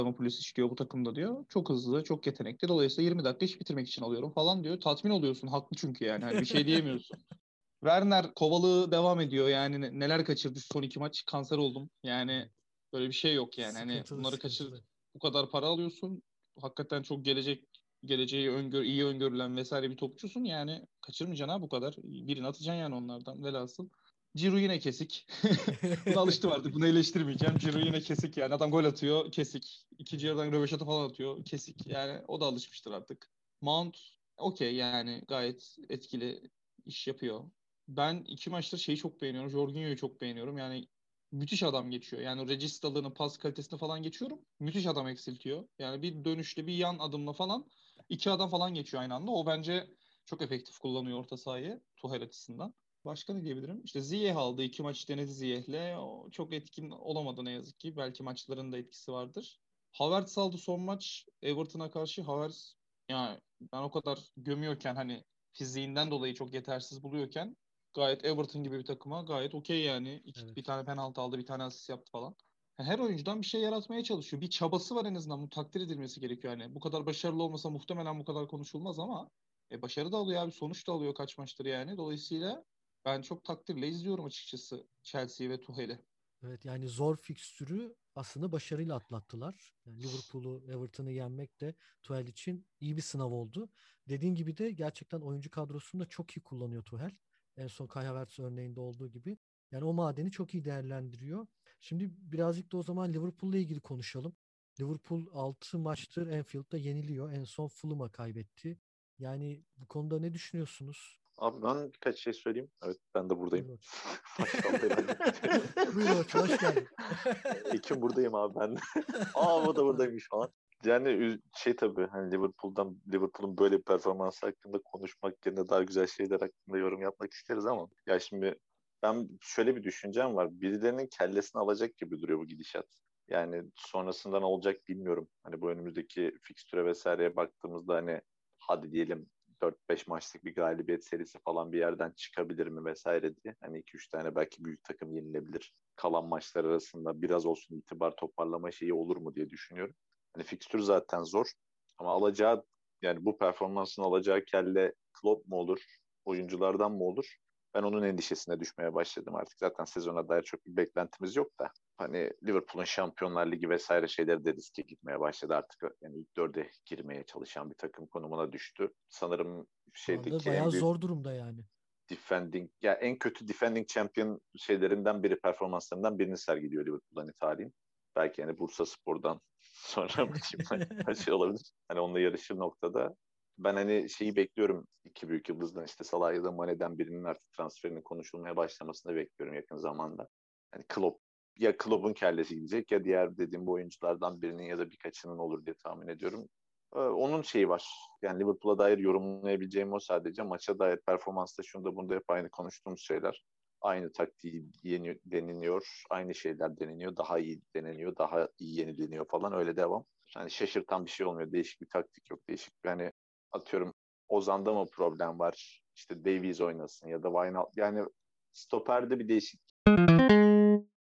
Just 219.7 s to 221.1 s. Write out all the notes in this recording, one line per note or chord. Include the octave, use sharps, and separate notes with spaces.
G#3
F3
E3
C4
G#3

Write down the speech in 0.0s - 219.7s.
mı Pulisic diyor bu takımda diyor. Çok hızlı, çok yetenekli. Dolayısıyla 20 dakika iş bitirmek için alıyorum falan diyor. Tatmin oluyorsun. Haklı çünkü yani. Hani bir şey diyemiyorsun. Werner kovalığı devam ediyor. Yani neler kaçırdı son iki maç. Kanser oldum. Yani böyle bir şey yok yani. Hani bunları kaçır bu kadar para alıyorsun. Hakikaten çok gelecek geleceği öngör, iyi öngörülen vesaire bir topçusun. Yani kaçırmayacaksın ha bu kadar. Birini atacaksın yani onlardan. Velhasıl. Ciro yine kesik. Buna alıştım artık. Bunu eleştirmeyeceğim. Ciro yine kesik yani. Adam gol atıyor. Kesik. İkinci yarıdan röveşata falan atıyor. Kesik. Yani o da alışmıştır artık. Mount okey yani gayet etkili iş yapıyor. Ben iki maçta şeyi çok beğeniyorum. Jorginho'yu çok beğeniyorum. Yani müthiş adam geçiyor. Yani registalığını, pas kalitesini falan geçiyorum. Müthiş adam eksiltiyor. Yani bir dönüşle, bir yan adımla falan iki adam falan geçiyor aynı anda. O bence çok efektif kullanıyor orta sahayı Tuhel açısından. Başka ne diyebilirim? İşte Ziyeh aldı. iki maç denedi Ziyeh'le. O çok etkin olamadı ne yazık ki. Belki maçların da etkisi vardır. Havertz aldı son maç Everton'a karşı. Havertz yani ben o kadar gömüyorken hani fiziğinden dolayı çok yetersiz buluyorken gayet Everton gibi bir takıma gayet okey yani. İki, evet. Bir tane penaltı aldı, bir tane asist yaptı falan. her oyuncudan bir şey yaratmaya çalışıyor. Bir çabası var en azından. Bu takdir edilmesi gerekiyor. Yani bu kadar başarılı olmasa muhtemelen bu kadar konuşulmaz ama e, başarı da alıyor abi. Sonuç da alıyor kaç maçtır yani. Dolayısıyla ben çok takdirle izliyorum açıkçası Chelsea ve Tuchel'i. Evet yani zor fikstürü aslında başarıyla atlattılar. Yani Liverpool'u, Everton'ı yenmek de Tuchel için iyi bir sınav oldu. Dediğin gibi de gerçekten oyuncu kadrosunu da çok iyi kullanıyor Tuchel. En son Kai Havertz örneğinde olduğu gibi. Yani o madeni çok iyi değerlendiriyor. Şimdi birazcık da o zaman Liverpool'la ilgili konuşalım. Liverpool 6 maçtır Anfield'da yeniliyor. En son Fulham'a kaybetti. Yani bu konuda ne düşünüyorsunuz? Abi ben birkaç şey söyleyeyim. Evet ben de buradayım. Buyur hoş geldin. Ekim buradayım abi ben. Aa o da buradaymış falan. Yani şey tabii hani Liverpool'dan Liverpool'un böyle bir performans hakkında konuşmak yerine daha güzel şeyler hakkında yorum yapmak isteriz ama ya şimdi ben şöyle bir düşüncem var. Birilerinin kellesini alacak gibi duruyor bu gidişat. Yani sonrasında ne olacak bilmiyorum. Hani bu önümüzdeki fikstüre vesaireye baktığımızda hani hadi diyelim 4-5 maçlık bir galibiyet serisi falan bir yerden çıkabilir mi vesaire diye. Hani 2-3 tane belki büyük takım yenilebilir. Kalan maçlar arasında biraz olsun itibar toparlama şeyi olur mu diye düşünüyorum. Hani fikstür zaten zor ama alacağı yani bu performansın alacağı kelle Klopp mu olur, oyunculardan mı olur? Ben onun endişesine düşmeye başladım artık. Zaten sezona dair çok bir beklentimiz yok da. Hani Liverpool'un Şampiyonlar Ligi vesaire şeyleri de riske gitmeye başladı artık. Yani ilk dörde girmeye çalışan bir takım konumuna düştü. Sanırım şeydeki bayağı büyük... zor durumda yani defending ya en kötü defending champion şeylerinden biri performanslarından birini sergiliyor Liverpool hani tarihin. Belki yani Bursa Spor'dan sonra bir şey olabilir. Hani onunla yarışır noktada ben hani şeyi bekliyorum iki büyük yıldızdan işte Salah ya da Mane'den birinin artık transferinin konuşulmaya başlamasını bekliyorum yakın zamanda. Hani Klopp ya Klopp'un kellesi gidecek ya diğer dediğim bu oyunculardan birinin ya da birkaçının olur diye tahmin ediyorum. Ee, onun şeyi var. Yani Liverpool'a dair yorumlayabileceğim o sadece. Maça dair performansta şunda bunda hep aynı konuştuğumuz şeyler. Aynı taktiği yeni, deneniyor. Aynı şeyler deneniyor. Daha iyi deneniyor. Daha iyi yenileniyor falan. Öyle devam. Yani şaşırtan bir şey olmuyor. Değişik bir taktik yok. Değişik yani atıyorum Ozan'da mı problem var? İşte Davies oynasın ya da Wijnaldum. Yani stoperde bir değişiklik